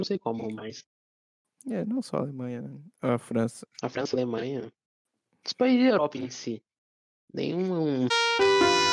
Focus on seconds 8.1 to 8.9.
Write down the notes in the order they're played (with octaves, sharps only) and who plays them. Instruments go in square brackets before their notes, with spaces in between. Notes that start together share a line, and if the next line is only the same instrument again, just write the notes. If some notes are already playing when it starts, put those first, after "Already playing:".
Already playing: [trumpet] A#4
[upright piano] G4 [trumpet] B4
[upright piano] F4